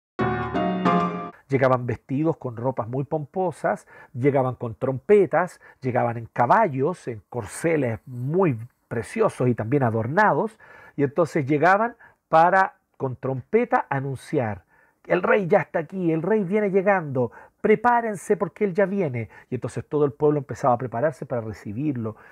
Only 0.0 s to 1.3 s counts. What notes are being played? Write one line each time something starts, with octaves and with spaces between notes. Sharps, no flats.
D#2 A#2 F#4
F#3 D#4 F5
F3 G#4 F5 C6 D6
D6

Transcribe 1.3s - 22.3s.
Llegaban vestidos con ropas muy pomposas, llegaban con trompetas, llegaban en caballos, en corceles muy preciosos y también adornados, y entonces llegaban para con trompeta anunciar el rey ya está aquí, el rey viene llegando, prepárense porque él ya viene. Y entonces todo el pueblo empezaba a prepararse para recibirlo,